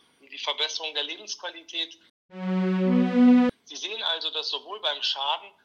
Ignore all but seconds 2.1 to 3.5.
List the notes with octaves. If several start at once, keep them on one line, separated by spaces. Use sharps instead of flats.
F#3
B3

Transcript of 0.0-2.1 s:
um die Verbesserung der Lebensqualität?